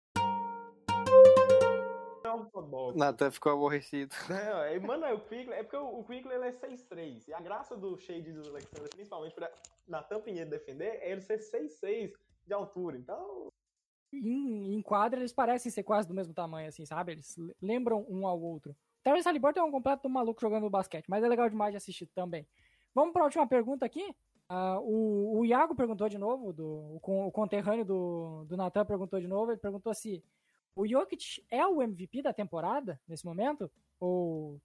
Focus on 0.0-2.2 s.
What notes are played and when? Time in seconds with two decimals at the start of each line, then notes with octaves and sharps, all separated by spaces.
0.16 A#4
0.89 A#4
1.06 C5
1.25 D5
1.37 C5
1.50 A#4
1.61 A#4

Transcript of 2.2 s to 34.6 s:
é ortodoxo. Natan ficou aborrecido. Não, é, mano, é o Quickly, é porque o, o Quickly ele é 6'3". E a graça do Shea de Alexander, principalmente pra Natan Pinheiro defender, é ele ser 6'6 de altura. Então, em, em quadra eles parecem ser quase do mesmo tamanho, assim, sabe? Eles lembram um ao outro. O Terence Halliburton é um completo maluco jogando basquete, mas é legal demais de assistir também. Vamos para a última pergunta aqui. Ah, o, o Iago perguntou de novo, do, o, o conterrâneo do, do Natan perguntou de novo, ele perguntou se o Jokic é o MVP da temporada, nesse momento? Ou